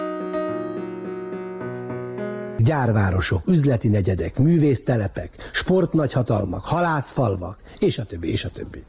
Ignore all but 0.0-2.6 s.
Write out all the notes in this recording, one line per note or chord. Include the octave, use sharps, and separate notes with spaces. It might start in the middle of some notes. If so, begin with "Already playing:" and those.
Already playing: F#3 D#4
F#3
D#4
A#2
F#3
F#3
F#3
B2
B2
G#3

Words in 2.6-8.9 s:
gyárvárosok, üzleti negyedek, művésztelepek, sportnagyhatalmak, halászfalvak, és a többi, és a többi.